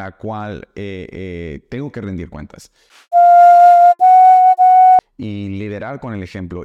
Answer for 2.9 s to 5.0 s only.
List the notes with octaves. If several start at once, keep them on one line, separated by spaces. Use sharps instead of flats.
F5
F#5
F#5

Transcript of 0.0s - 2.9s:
la cual eh, tengo que rendir cuentas